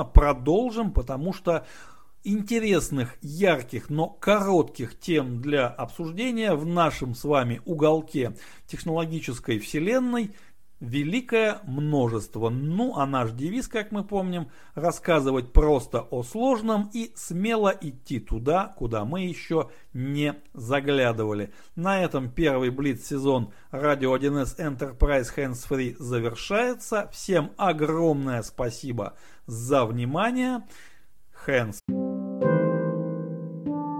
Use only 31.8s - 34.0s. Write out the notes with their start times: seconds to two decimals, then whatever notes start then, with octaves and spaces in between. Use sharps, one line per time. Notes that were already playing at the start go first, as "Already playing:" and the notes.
31.89 G3 C4
32.41 D#3 E3 A3 G4 B4 C5
33.66 D4